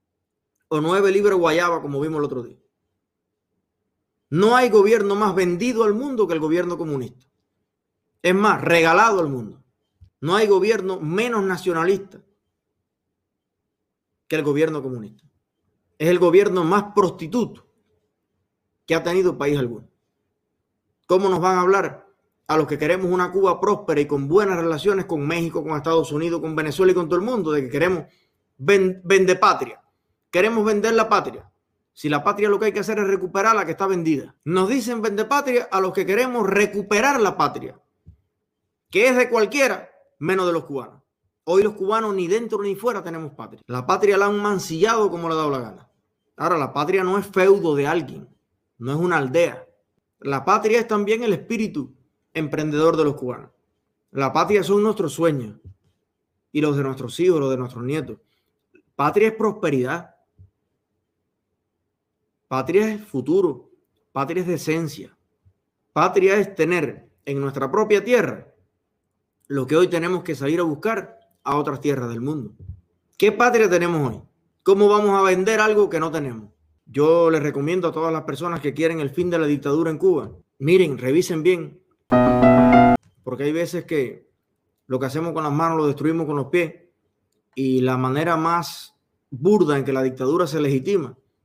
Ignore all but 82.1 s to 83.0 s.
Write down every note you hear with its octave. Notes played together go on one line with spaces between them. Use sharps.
B2 D#5
B2
B2 E5
B2
B2 F5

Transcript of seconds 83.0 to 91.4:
porque hay veces que lo que hacemos con las manos lo destruimos con los pies y la manera más burda en que la dictadura se legitima